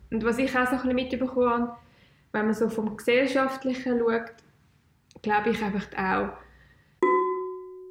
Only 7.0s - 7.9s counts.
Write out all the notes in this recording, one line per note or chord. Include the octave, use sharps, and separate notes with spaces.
F#4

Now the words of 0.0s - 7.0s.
Und was ich auch so ein bisschen mitbekommen habe, wenn man so vom Gesellschaftlichen schaut, glaube ich einfach auch,